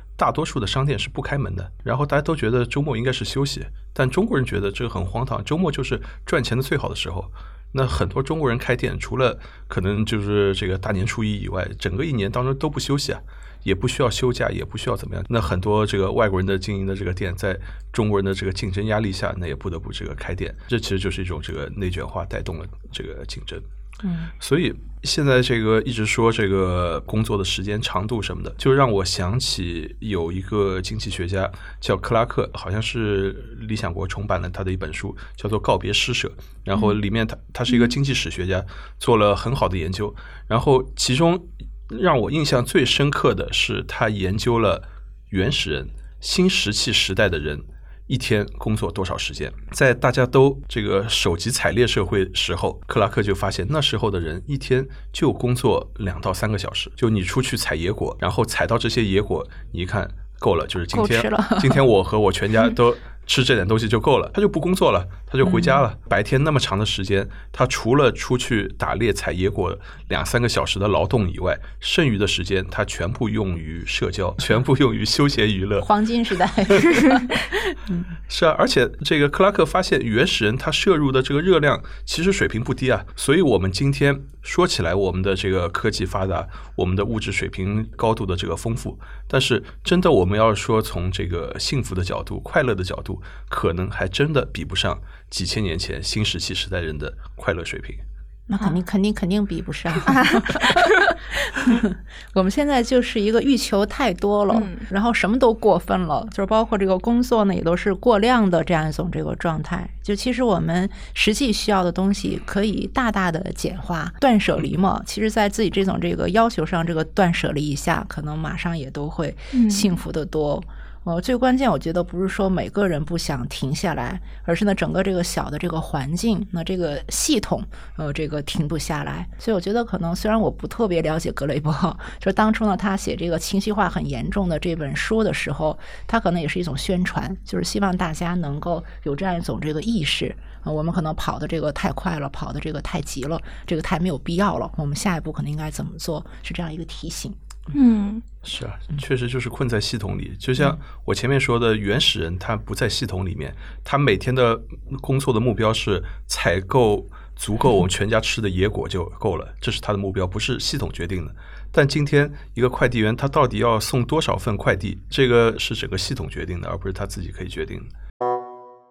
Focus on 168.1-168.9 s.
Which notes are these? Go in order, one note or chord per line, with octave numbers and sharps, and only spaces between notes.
B2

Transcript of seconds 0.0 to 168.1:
大多数的商店是不开门的。然后大家都觉得周末应该是休息，但中国人觉得这个很荒唐。周末就是赚钱的最好的时候。那很多中国人开店，除了可能就是这个大年初一以外，整个一年当中都不休息啊，也不需要休假，也不需要怎么样。那很多这个外国人的经营的这个店，在中国人的这个竞争压力下，那也不得不这个开店。这其实就是一种这个内卷化带动了这个竞争。嗯，所以现在这个一直说这个工作的时间长度什么的，就让我想起有一个经济学家叫克拉克，好像是理想国重版了他的一本书，叫做《告别施舍》。然后里面他他是一个经济史学家，做了很好的研究。然后其中让我印象最深刻的是，他研究了原始人、新石器时代的人。一天工作多少时间？在大家都这个手机采猎社会时候，克拉克就发现那时候的人一天就工作两到三个小时。就你出去采野果，然后采到这些野果，你一看够了，就是今天，今天我和我全家都。吃这点东西就够了，他就不工作了，他就回家了。白天那么长的时间，他除了出去打猎采野果两三个小时的劳动以外，剩余的时间他全部用于社交， 全部用于休闲娱乐。黄金时代，是啊，而且这个克拉克发现，原始人他摄入的这个热量其实水平不低啊。所以我们今天说起来，我们的这个科技发达，我们的物质水平高度的这个丰富，但是真的我们要说从这个幸福的角度、快乐的角度。可能还真的比不上几千年前新石器时代人的快乐水平。那肯定肯定肯定比不上。我们现在就是一个欲求太多了，然后什么都过分了，就是包括这个工作呢，也都是过量的这样一种这个状态。就其实我们实际需要的东西可以大大的简化，断舍离嘛。其实，在自己这种这个要求上，这个断舍离一下，可能马上也都会幸福的多。呃，最关键，我觉得不是说每个人不想停下来，而是呢，整个这个小的这个环境，那这个系统，呃，这个停不下来。所以我觉得，可能虽然我不特别了解格雷伯，就是当初呢，他写这个情绪化很严重的这本书的时候，他可能也是一种宣传，就是希望大家能够有这样一种这个意识啊，我们可能跑的这个太快了，跑的这个太急了，这个太没有必要了。我们下一步可能应该怎么做？是这样一个提醒。嗯，是啊，确实就是困在系统里。就像我前面说的，原始人他不在系统里面，他每天的工作的目标是采购。足够我们全家吃的野果就够了，这是他的目标，不是系统决定的。但今天一个快递员他到底要送多少份快递，这个是整个系统决定的，而不是他自己可以决定的。